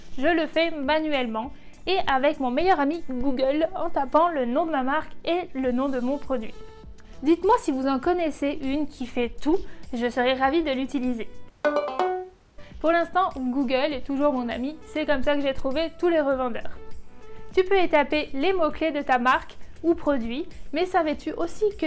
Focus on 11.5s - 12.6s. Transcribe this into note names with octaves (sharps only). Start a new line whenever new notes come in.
D4
D5
C4
F#4